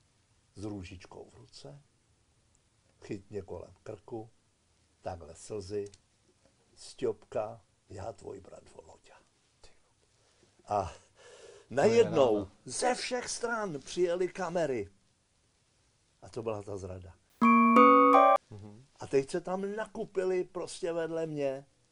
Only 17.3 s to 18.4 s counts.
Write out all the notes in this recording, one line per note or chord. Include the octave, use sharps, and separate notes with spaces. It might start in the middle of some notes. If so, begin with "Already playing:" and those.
A#3 C#6 D7
C#4 B4 C#6 D#6 C#7
C#5 D5 E5 G5 C6 D6